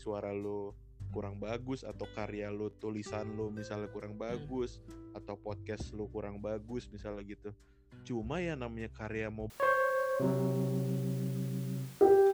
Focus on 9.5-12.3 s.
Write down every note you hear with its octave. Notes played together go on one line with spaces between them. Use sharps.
C5 C#5
C3 F#3
G4